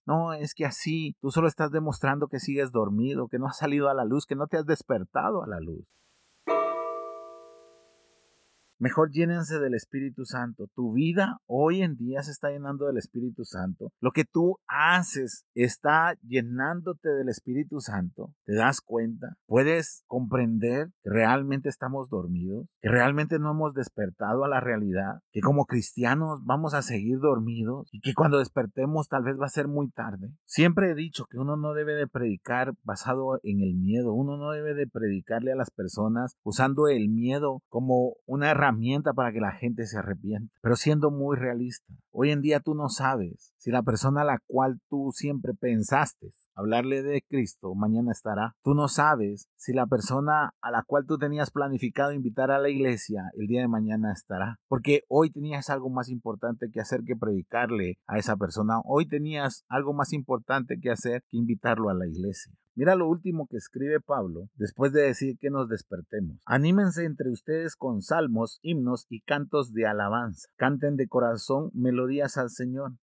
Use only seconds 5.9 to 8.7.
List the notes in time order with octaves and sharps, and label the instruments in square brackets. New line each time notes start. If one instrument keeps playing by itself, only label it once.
[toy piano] F4 G#4 A#4 E5 B5 D6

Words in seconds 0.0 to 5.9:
No, es que así tú solo estás demostrando que sigues dormido, que no has salido a la luz, que no te has despertado a la luz.